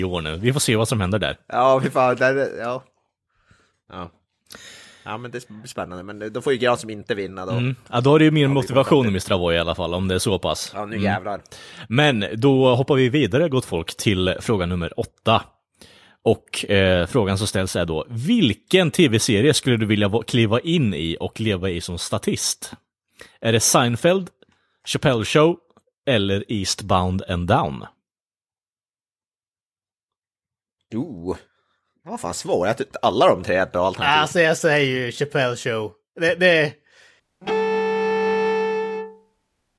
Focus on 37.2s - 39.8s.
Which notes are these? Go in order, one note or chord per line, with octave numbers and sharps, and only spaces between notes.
G3 A4